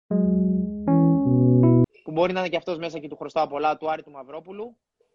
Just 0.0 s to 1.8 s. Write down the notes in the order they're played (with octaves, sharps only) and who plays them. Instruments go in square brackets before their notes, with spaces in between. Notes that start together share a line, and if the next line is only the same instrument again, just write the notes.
[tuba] F#3 [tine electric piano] G#3
[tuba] E3 [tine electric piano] C#4
[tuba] B2
[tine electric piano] E4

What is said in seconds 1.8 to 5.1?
που μπορεί να είναι και αυτός μέσα και του χρωστάω πολλά, του Άρη του Μαυρόπουλου,